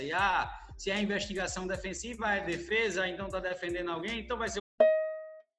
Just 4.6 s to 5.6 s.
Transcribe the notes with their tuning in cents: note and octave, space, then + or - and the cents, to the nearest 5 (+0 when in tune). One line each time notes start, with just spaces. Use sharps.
D#5 +20